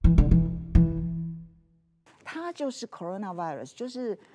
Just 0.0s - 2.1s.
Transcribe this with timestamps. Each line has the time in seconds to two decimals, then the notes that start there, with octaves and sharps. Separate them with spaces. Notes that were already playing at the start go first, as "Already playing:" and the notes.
0.04 E3
0.18 D3
0.31 E3
0.75 E3